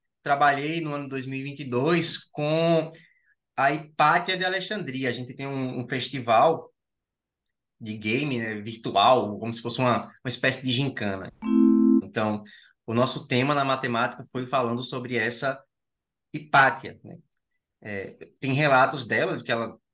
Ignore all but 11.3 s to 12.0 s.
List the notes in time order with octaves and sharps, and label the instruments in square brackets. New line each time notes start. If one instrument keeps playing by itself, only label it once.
[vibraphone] A3 C4 E4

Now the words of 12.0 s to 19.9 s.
Então, o nosso tema na matemática foi falando sobre essa Hipátia. Né? É, tem relatos dela, de que ela